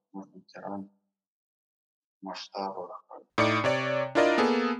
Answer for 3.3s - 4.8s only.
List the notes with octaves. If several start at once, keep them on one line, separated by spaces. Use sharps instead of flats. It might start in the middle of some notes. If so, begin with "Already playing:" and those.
A2 D#4 D5 D6 C#7
C3 C#5 D5
D4 E4 F4 A#4 D5 D#5
A#3 B3 G#4 A4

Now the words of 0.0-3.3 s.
Может быть тиран в масштабах